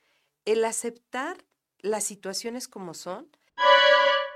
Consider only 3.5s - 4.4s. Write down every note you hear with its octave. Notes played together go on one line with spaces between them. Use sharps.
C#5 D5 B5 F#6 G#6